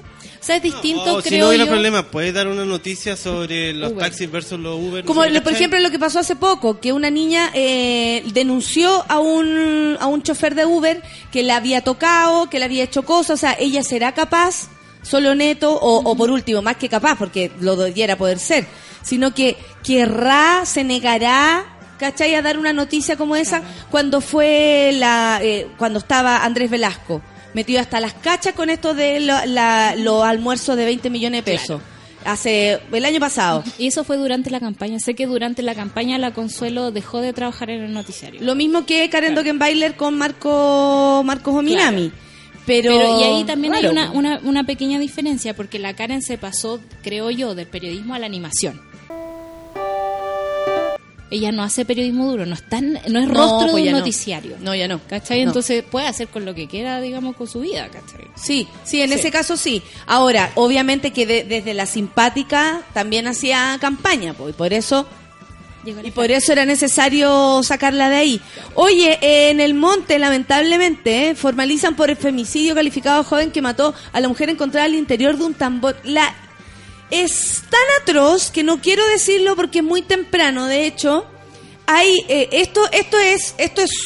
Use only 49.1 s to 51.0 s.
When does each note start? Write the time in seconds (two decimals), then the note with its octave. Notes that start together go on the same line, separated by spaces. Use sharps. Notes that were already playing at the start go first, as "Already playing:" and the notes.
Already playing: E4
49.75 G4 D5
50.21 D5
50.67 G4
50.76 E4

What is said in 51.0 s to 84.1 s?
Ella no hace periodismo duro, no, está en- no es No, rostro pues de ya un no. noticiario. No, ya no. ¿Cachai? No. Entonces puede hacer con lo que quiera, digamos, con su vida, ¿cachai? Sí, sí, en Sí. ese caso sí. Ahora, obviamente que de- desde la simpática también hacía campaña, pues, y por eso y por eso era necesario sacarla de ahí. Oye, en el monte, lamentablemente, eh, formalizan por el femicidio calificado joven que mató a la mujer encontrada al interior de un tambor. La es tan atroz que no quiero decirlo porque es muy temprano. De hecho, hay eh, esto esto es esto es